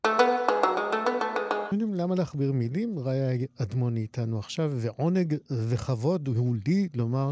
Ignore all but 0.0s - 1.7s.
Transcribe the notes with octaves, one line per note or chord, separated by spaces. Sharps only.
A3
B3
G#3
F#3
G#3
A3
B3
A3
G#3
G#3